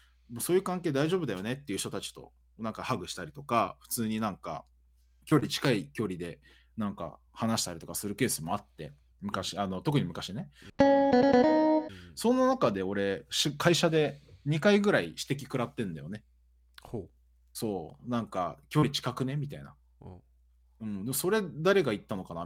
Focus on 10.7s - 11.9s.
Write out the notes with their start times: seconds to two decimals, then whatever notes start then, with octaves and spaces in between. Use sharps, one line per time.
10.80 C#4
11.13 B3
11.23 C#4
11.33 B3
11.44 D#4